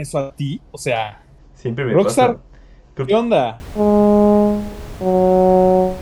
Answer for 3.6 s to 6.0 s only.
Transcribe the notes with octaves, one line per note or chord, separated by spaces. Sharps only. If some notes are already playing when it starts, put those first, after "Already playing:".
G#3
F#3